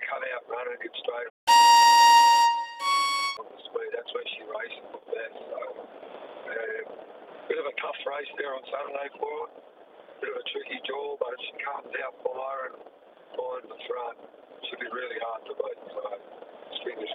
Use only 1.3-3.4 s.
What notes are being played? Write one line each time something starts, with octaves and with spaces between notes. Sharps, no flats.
A#5
C#6